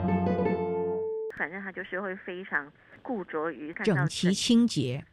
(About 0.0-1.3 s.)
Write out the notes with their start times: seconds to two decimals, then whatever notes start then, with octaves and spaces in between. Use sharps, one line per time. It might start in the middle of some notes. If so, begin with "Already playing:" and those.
Already playing: F#2 F3
0.08 A4
0.26 B4
0.38 B4
0.45 A4